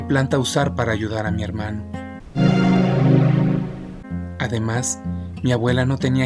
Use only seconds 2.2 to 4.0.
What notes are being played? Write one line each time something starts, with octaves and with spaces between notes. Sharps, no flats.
C3 D#3 F#3 F5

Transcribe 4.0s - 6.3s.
Además, mi abuela no tenía